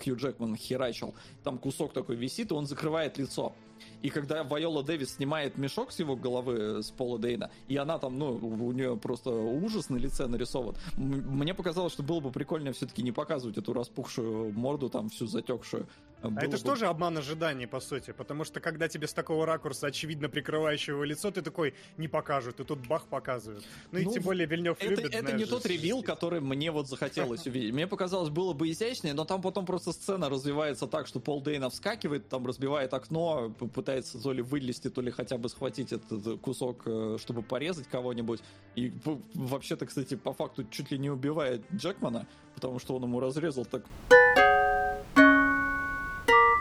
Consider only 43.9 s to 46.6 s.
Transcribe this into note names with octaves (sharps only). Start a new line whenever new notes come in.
B4 G#5 A6
G#4 C#5 F#5 G6
C#4 D#5 C#6 F#6 C#7
A#4 D6 B6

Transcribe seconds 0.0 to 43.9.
Хью Джекман херачил. Там кусок такой висит, и он закрывает лицо. И когда Вайола Дэвис снимает мешок с его головы, э, с Пола Дейна, и она там, ну, у нее просто ужас на лице нарисован, мне показалось, что было бы прикольно все-таки не показывать эту распухшую морду, там, всю затекшую. А было это же бы... тоже обман ожиданий, по сути, потому что когда тебе с такого ракурса, очевидно прикрывающего лицо, ты такой, не покажут, и тут бах показывают. Ну, ну и тем более Вильнев это, любит, Это знаешь, не тот ревил, который мне вот захотелось увидеть. Мне показалось, было бы изящнее, но там потом просто сцена развивается так, что Пол Дейна вскакивает, там разбивает окно, пытается пытается то ли вылезти, то ли хотя бы схватить этот кусок, э, чтобы порезать кого-нибудь. И вообще-то, кстати, по факту чуть ли не убивает Джекмана, потому что он ему разрезал так,